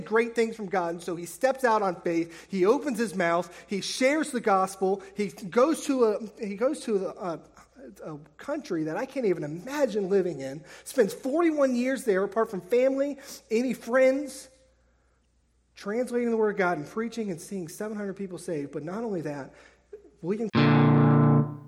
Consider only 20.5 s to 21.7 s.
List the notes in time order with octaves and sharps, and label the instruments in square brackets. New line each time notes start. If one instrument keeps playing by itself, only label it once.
[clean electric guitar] A#2 D3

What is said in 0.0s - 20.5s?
great things from God. And so he steps out on faith. He opens his mouth. He shares the gospel. He goes to a, he goes to a, a country that I can't even imagine living in. Spends 41 years there, apart from family, any friends, translating the word of God and preaching and seeing 700 people saved. But not only that, William